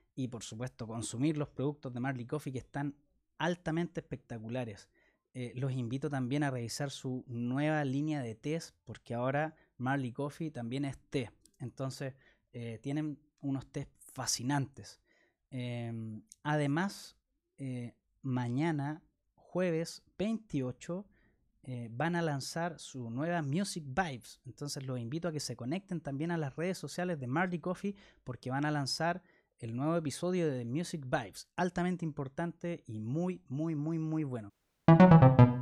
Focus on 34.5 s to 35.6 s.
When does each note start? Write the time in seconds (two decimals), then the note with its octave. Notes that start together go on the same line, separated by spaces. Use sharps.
34.88 E3
35.00 F#3
35.11 E3
35.22 C3
35.39 B2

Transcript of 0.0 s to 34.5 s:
y, por supuesto, consumir los productos de Marley Coffee que están altamente espectaculares. Los invito también a revisar su nueva línea de tés, porque ahora Marley Coffee también es té. Entonces, tienen unos tés fascinantes. Em, además, eh, mañana, jueves 28, eh, van a lanzar su nueva Music Vibes. Entonces los invito a que se conecten también a las redes sociales de Marley Coffee porque van a lanzar el nuevo episodio de Music Vibes, altamente importante y muy, muy, muy, muy bueno.